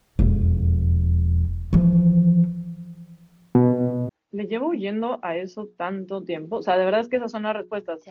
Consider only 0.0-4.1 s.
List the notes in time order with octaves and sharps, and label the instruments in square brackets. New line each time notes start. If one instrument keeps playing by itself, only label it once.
[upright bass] E1 F2
E3 F3
[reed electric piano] B2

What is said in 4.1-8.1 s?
le llevo huyendo a eso tanto tiempo. O sea, de verdad es que esas son las respuestas.